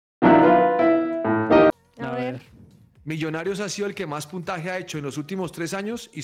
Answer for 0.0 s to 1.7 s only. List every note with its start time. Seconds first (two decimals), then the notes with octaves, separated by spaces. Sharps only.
0.22 D#3 F3 F#3 D4 E4 F#6
0.43 F4 B4
0.79 E4 E5
1.25 A2
1.50 D#3 A#3 D#4 G4 A#4 D#5